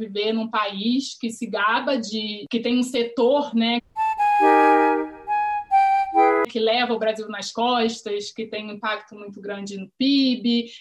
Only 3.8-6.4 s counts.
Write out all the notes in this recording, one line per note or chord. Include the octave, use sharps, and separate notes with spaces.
A5
G#5
D#4 G4 A#4
G#5
G5
E4 G#4 B4 G5